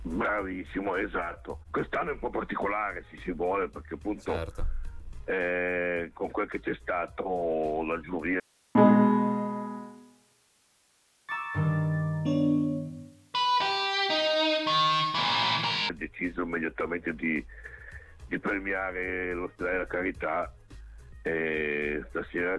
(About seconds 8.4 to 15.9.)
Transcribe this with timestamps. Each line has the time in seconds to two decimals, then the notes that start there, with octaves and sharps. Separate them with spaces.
8.75 B2 G#3
11.29 A#5 C#6 D6 E6 A6
11.54 G2 D#3 G3
12.25 B3 D4 C#5
13.35 B4
13.61 G4
14.10 D#4
14.67 D#3
15.15 A#2 E3
15.64 G#3 A#4